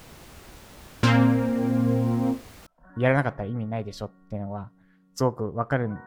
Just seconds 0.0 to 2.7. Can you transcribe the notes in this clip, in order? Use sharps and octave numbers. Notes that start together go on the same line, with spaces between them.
A#2 A#3 C4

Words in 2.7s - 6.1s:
やらなかったら意味ないでしょっていうのは、すごくわかる、